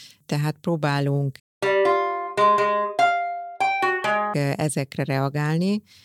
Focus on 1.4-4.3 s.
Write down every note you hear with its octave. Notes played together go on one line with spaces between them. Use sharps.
G3
F4
G#3
G#3
F5
G5
F#4
G#3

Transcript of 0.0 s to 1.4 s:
tehát próbálunk